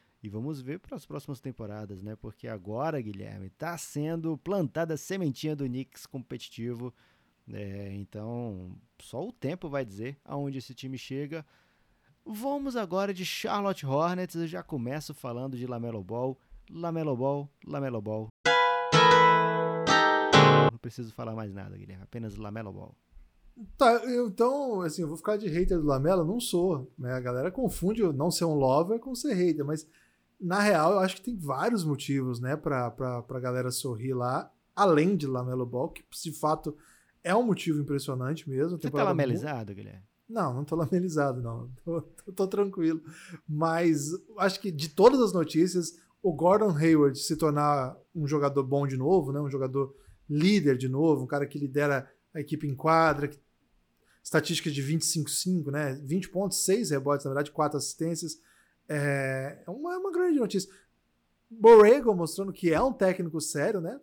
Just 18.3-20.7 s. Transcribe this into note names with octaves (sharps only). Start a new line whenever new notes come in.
B4 F5 G#5
E3 A3 E4 A4 A#4 D#5
B4
D#4 G4 A4 A#5
A#2 D3 G#3 C4 D4 F#4